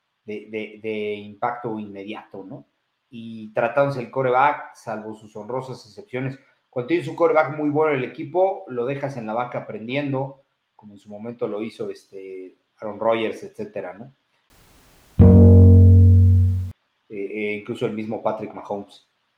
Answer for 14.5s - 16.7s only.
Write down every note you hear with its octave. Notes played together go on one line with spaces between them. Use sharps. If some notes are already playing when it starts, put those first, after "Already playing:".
F#2 A#3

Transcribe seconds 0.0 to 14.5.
de, impacto inmediato, ¿no? y tratándose el coreback, salvo sus honrosas excepciones, cuando tienes un coreback muy bueno en el equipo, lo dejas en la vaca aprendiendo, como en su momento lo hizo este Aaron Rodgers, etcétera, ¿no?